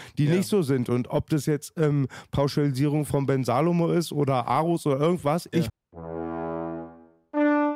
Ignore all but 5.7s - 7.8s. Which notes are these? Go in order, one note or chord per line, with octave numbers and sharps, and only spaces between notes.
E2
D4